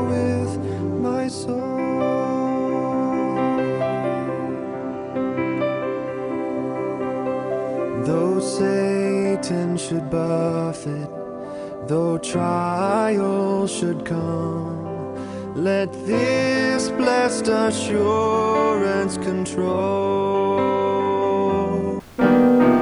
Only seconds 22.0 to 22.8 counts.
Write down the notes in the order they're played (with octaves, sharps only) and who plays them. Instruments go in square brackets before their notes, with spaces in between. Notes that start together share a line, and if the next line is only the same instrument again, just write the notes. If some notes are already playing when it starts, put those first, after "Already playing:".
[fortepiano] D#3 G3 A#3 [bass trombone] B3
[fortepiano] C3 F3 A#3 D#4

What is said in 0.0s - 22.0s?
with my soul. Though Satan should buffet, though trial should come, let this blessed assurance control